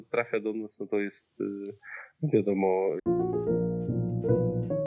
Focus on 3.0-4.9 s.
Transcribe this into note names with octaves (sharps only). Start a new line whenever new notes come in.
A#1 A#2 F3 F4
F#4
G#4
A#1 A#2 F3 A#4
B1 A#2 F3
A#4
B1 A#2 F3 B4
D#3 C#5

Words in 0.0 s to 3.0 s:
trafia do nas, no to jest wiadomo,